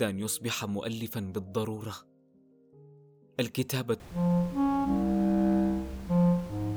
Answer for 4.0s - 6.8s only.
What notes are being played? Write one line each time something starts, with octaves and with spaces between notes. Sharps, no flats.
F3
C#4
C2
F3
G#2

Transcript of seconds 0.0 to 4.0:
أن يصبح مؤلفا بالضرورة. الكتابة